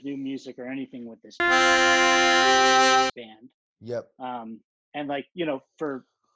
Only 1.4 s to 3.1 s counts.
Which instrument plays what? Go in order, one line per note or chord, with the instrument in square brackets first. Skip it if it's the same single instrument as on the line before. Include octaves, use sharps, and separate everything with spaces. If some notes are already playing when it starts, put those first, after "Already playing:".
Already playing: [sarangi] F4
[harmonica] C4
[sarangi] G4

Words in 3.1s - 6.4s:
band. Yep. Um, and like you know, for